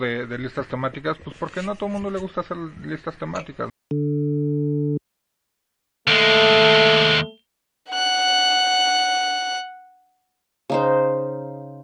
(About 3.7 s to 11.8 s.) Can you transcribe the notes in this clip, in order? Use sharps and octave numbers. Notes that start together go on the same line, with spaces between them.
D3
D#2 G#3 A3
F#5 F#6
C#3 D#4 C5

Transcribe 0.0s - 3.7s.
de, listas temáticas pues porque no a todo el mundo le gusta hacer listas temáticas